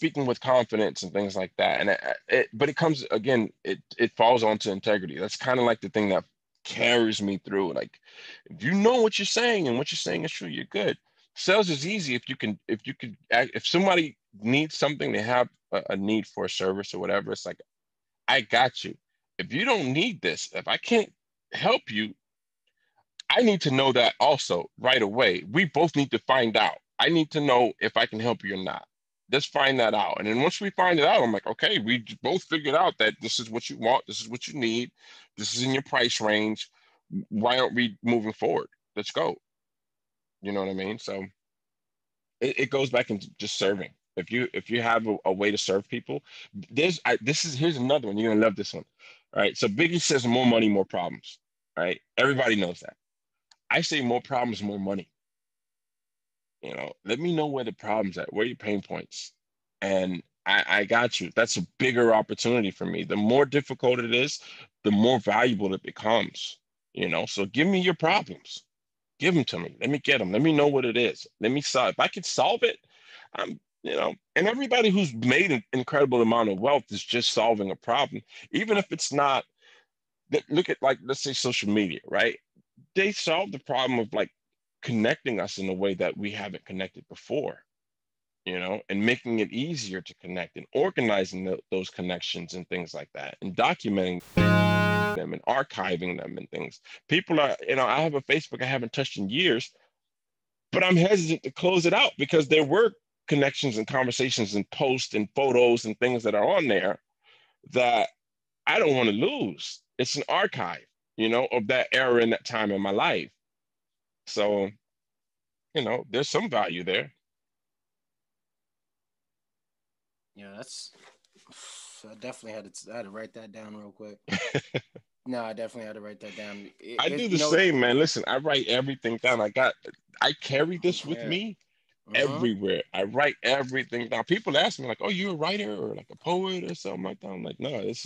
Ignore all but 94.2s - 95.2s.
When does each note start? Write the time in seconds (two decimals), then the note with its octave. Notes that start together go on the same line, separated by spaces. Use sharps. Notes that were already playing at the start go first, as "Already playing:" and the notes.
94.37 G#2 F3 G#3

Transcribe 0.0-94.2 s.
speaking with confidence and things like that. And it, it, but it comes again, it it falls onto integrity. That's kind of like the thing that carries me through. Like, if you know what you're saying and what you're saying is true, you're good. Sales is easy if you can if you can if somebody needs something, they have a, a need for a service or whatever. It's like, I got you. If you don't need this, if I can't help you, I need to know that also right away. We both need to find out. I need to know if I can help you or not. Let's find that out. And then once we find it out, I'm like, okay, we both figured out that this is what you want, this is what you need, this is in your price range. Why aren't we moving forward? Let's go. You know what I mean? So it, it goes back into just serving. If you if you have a, a way to serve people, there's I, this is here's another one. You're gonna love this one. All right. So Biggie says more money, more problems. Right. Everybody knows that. I say more problems, more money. You know, let me know where the problems at, where your pain points. And I, I got you. That's a bigger opportunity for me. The more difficult it is, the more valuable it becomes. You know, so give me your problems. Give them to me. Let me get them. Let me know what it is. Let me solve. If I can solve it, I'm, you know, and everybody who's made an incredible amount of wealth is just solving a problem, even if it's not. Look at like let's say social media, right? They solve the problem of like connecting us in a way that we haven't connected before you know and making it easier to connect and organizing the, those connections and things like that and documenting